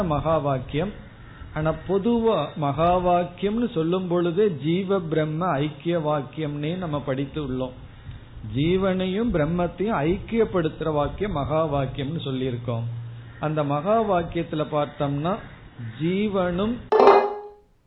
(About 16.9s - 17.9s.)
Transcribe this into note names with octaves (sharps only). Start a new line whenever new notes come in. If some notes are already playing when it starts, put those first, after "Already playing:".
A4
C4
G#4